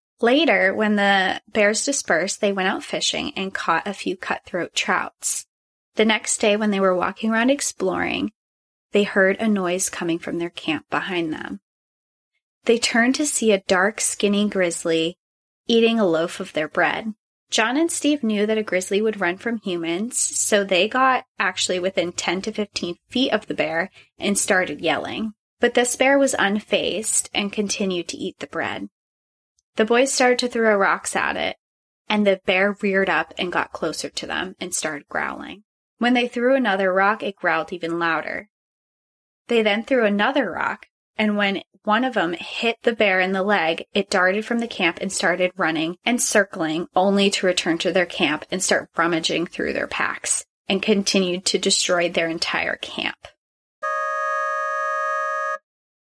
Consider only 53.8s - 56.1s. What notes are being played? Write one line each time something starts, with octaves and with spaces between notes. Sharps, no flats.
C#5 D#5